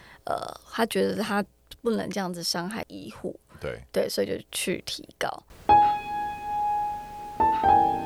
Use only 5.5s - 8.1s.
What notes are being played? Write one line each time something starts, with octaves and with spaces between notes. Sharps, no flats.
G#5
A5
G5
G#5